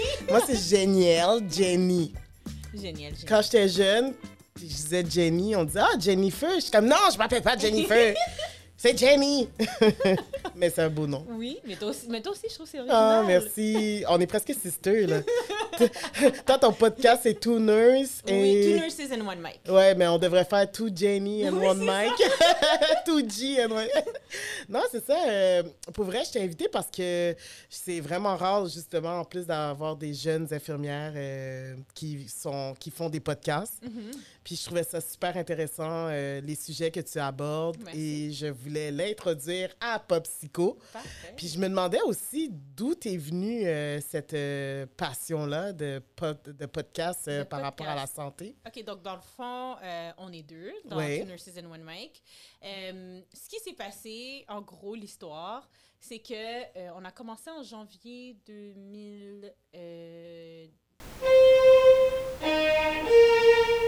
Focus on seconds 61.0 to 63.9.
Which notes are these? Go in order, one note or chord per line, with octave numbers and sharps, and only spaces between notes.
C5
D#4
A#4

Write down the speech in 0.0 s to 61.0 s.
Moi, c'est Génial, Jenny. Génial, génial. Quand j'étais jeune, je disais Jenny, on disait Ah, Jennifer. Je suis comme Non, je m'appelle pas Jennifer. c'est Jenny. Mais c'est un beau nom. Oui, mais toi aussi, mais toi aussi je trouve que c'est original. Ah, merci. On est presque sisters, là. Toi, ton podcast, c'est Two Nurse. Oui, et... two nurses and one mic. Ouais, mais on devrait faire Two Jenny and Oui, One Mike. two G and One. non, c'est ça. euh, pour vrai, je t'ai invité parce que c'est vraiment rare, justement, en plus d'avoir des jeunes infirmières euh, qui, sont, qui font des podcasts. Mhm. Puis je trouvais ça super intéressant, euh, les sujets que tu abordes. Merci. Et je voulais l'introduire à Pop Psycho. Parfait. Puis je me demandais aussi d'où t'es venue euh, cette euh, passion-là de, pod- de podcast euh, par rapport à la podcast. santé? OK, donc dans le fond, euh, on est deux dans Oui. Two Nurses and One Mic. Euh, ce qui s'est passé, en gros, l'histoire, c'est que euh, on a commencé en janvier 2000, euh,